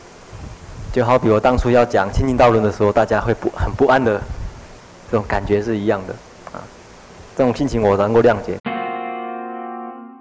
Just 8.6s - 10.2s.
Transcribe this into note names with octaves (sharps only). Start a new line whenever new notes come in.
A#3 C4 F4 F#4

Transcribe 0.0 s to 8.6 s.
就好比我当初要讲《清净道论》的时候，大家会不很不安的这种感觉是一样的啊。这种心情我能够谅解。